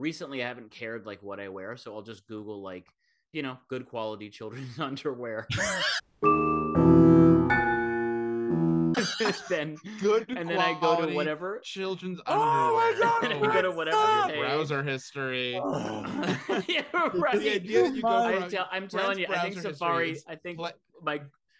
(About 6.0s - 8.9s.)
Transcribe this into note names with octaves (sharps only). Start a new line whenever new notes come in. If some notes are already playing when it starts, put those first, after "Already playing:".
D#2 G#4 D6 E7
F2 B2 E3
A#2 G#5 F#6 A6 C#7
E2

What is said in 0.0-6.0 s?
Recently, I haven't cared like what I wear, so I'll just Google like, you know, good quality children's underwear.